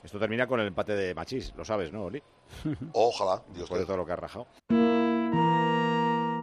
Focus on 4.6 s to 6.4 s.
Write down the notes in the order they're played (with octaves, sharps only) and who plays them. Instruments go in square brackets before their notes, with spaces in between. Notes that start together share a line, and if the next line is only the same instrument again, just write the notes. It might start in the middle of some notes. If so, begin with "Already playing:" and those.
[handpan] A#3 [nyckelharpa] E4
[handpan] E3 [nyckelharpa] A#3 A#5